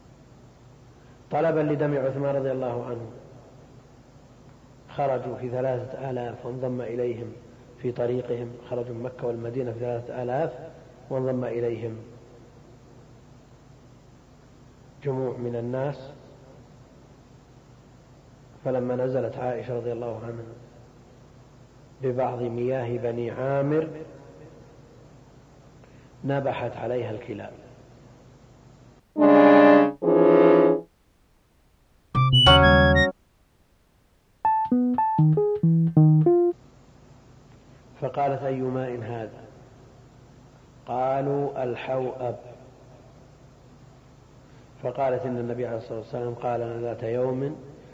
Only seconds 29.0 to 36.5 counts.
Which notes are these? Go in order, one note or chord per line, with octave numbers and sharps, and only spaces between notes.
C#3 G3 G#3 D4
E3 F3 C#4 D#4 G#4
C3 D6
B2 F#7
D#2 C#3 F#3 C#4
G3 A#3 G#6
A#6
A5
B3
A5
D#3
G#4
E3
D#3
F4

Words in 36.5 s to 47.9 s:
فقالت أي ماء هذا؟ قالوا الحوأب. فقالت إن النبي عليه الصلاة والسلام قال ذات يوم